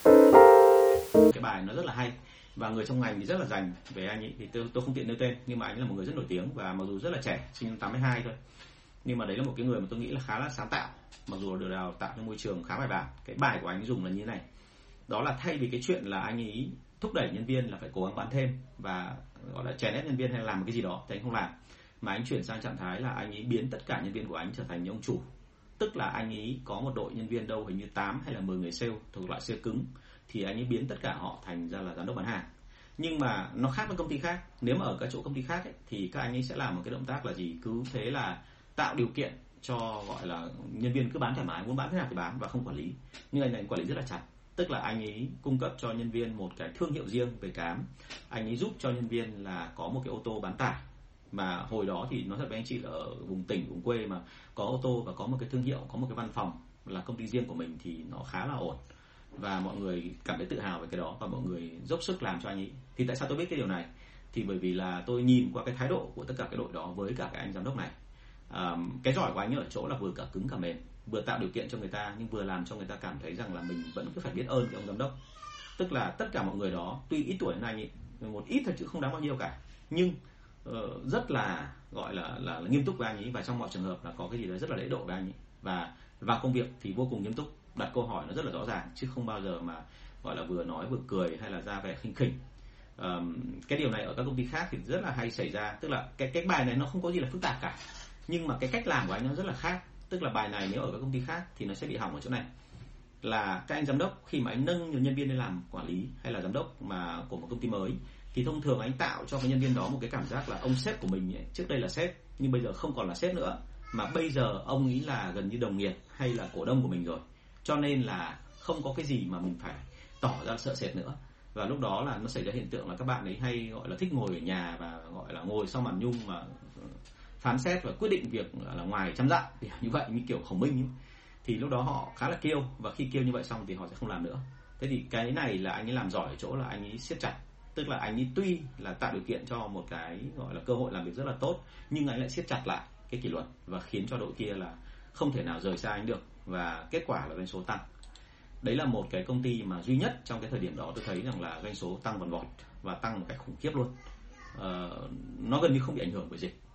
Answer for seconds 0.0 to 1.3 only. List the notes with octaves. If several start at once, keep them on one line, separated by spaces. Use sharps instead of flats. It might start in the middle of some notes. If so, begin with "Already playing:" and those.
C#4 D#4 A4 B4 C5
G4 A4 A#4 C5 F5 A#5
A3 D#4 A#4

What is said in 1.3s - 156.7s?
cái bài nó rất là hay và người trong ngành thì rất là dành về anh ấy thì tôi, tôi không tiện nêu tên nhưng mà anh là một người rất nổi tiếng và mặc dù rất là trẻ sinh năm 82 thôi nhưng mà đấy là một cái người mà tôi nghĩ là khá là sáng tạo mặc dù được đào tạo trong môi trường khá bài bản. Cái bài của anh dùng là như thế này đó là thay vì cái chuyện là anh ấy thúc đẩy nhân viên là phải cố gắng bán thêm và gọi là chèn ép nhân viên hay làm một cái gì đó thì anh không làm mà anh chuyển sang trạng thái là anh ấy biến tất cả nhân viên của anh trở thành những ông chủ tức là anh ấy có một đội nhân viên đâu hình như 8 hay là 10 người sale thuộc loại sale cứng thì anh ấy biến tất cả họ thành ra là giám đốc bán hàng. Nhưng mà nó khác với công ty khác. Nếu mà ở các chỗ công ty khác ấy, thì các anh ấy sẽ làm một cái động tác là gì? Cứ thế là tạo điều kiện cho gọi là nhân viên cứ bán thoải mái muốn bán thế nào thì bán và không quản lý. Nhưng anh này quản lý rất là chặt. Tức là anh ấy cung cấp cho nhân viên một cái thương hiệu riêng về cám. Anh ấy giúp cho nhân viên là có một cái ô tô bán tải mà hồi đó thì nói thật với anh chị là ở vùng tỉnh vùng quê mà có ô tô và có một cái thương hiệu có một cái văn phòng là công ty riêng của mình thì nó khá là ổn. Và mọi người cảm thấy tự hào về cái đó và mọi người dốc sức làm cho anh ấy. Thì tại sao tôi biết cái điều này? Thì bởi vì là tôi nhìn qua cái thái độ của tất cả cái đội đó với cả cái anh giám đốc này. À, cái giỏi của anh ở chỗ là vừa cả cứng cả mềm vừa tạo điều kiện cho người ta nhưng vừa làm cho người ta cảm thấy rằng là mình vẫn cứ phải biết ơn cái ông giám đốc. Tức là tất cả mọi người đó tuy ít tuổi hơn anh ấy một ít thật chứ không đáng bao nhiêu cả. Nhưng uh, rất là gọi là, là là nghiêm túc với anh ấy và trong mọi trường hợp là có cái gì đó rất là lễ độ với anh ấy và vào công việc thì vô cùng nghiêm túc đặt câu hỏi nó rất là rõ ràng chứ không bao giờ mà gọi là vừa nói vừa cười hay là ra vẻ khinh khỉnh. Um, cái điều này ở các công ty khác thì rất là hay xảy ra tức là cái cái bài này nó không có gì là phức tạp cả nhưng mà cái cách làm của anh nó rất là khác. Tức là bài này nếu ở các công ty khác thì nó sẽ bị hỏng ở chỗ này. Là các anh giám đốc khi mà anh nâng nhân viên lên làm quản lý hay là giám đốc mà của một công ty mới thì thông thường anh tạo cho cái nhân viên đó một cái cảm giác là ông sếp của mình ấy, trước đây là sếp nhưng bây giờ không còn là sếp nữa. Mà bây giờ ông ấy là gần như đồng nghiệp hay là cổ đông của mình rồi. Cho nên là không có cái gì mà mình phải tỏ ra sợ sệt nữa. Và lúc đó là nó xảy ra hiện tượng là các bạn ấy hay gọi là thích ngồi ở nhà và gọi là ngồi sau màn nhung mà phán xét và quyết định việc là ngoài chăm dặn kiểu như vậy như kiểu khổng minh ấy. thì lúc đó họ khá là kêu và khi kêu như vậy xong thì họ sẽ không làm nữa. Thế thì cái này là anh ấy làm giỏi ở chỗ là anh ấy siết chặt tức là anh ấy tuy là tạo điều kiện cho một cái gọi là cơ hội làm việc rất là tốt nhưng anh lại siết chặt lại cái kỷ luật và khiến cho đội kia là không thể nào rời xa anh được và kết quả là doanh số tăng. Đấy là một cái công ty mà duy nhất trong cái thời điểm đó tôi thấy rằng là doanh số tăng vòn vọt và tăng một cách khủng khiếp luôn. Uh, nó gần như không bị ảnh hưởng bởi dịch.